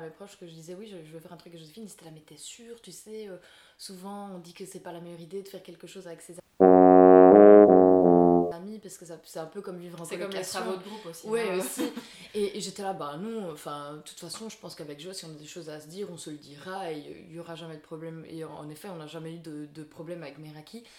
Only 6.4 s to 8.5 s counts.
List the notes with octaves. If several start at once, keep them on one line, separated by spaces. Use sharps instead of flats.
F#2
G#2
F#2
F2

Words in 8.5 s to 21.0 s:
amis parce que ça- c'est un peu comme vivre en C'est comme les colocation travaux de groupe aussi. Ouais, hein. aussi. Et, et j'étais là, bah non, enfin, de toute façon, je pense qu'avec Joe, si on a des choses à se dire, on se le dira et il y aura jamais de problème. Et en, en effet, on n'a jamais eu de, de problème avec Meraki.